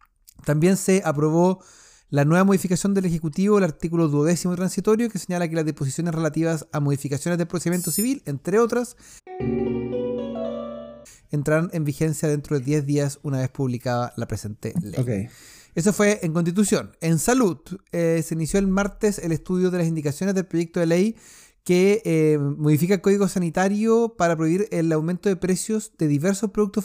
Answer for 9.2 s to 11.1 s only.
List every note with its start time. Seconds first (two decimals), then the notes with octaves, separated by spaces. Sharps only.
9.27 F#4
9.40 C#2 B2 A#3 C#4 G4
9.58 G4
9.66 A#4
9.92 B4
10.18 C#5
10.35 E5
10.44 D5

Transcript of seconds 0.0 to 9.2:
También se aprobó la nueva modificación del Ejecutivo, el artículo duodécimo transitorio, que señala que las disposiciones relativas a modificaciones del procedimiento civil, entre otras,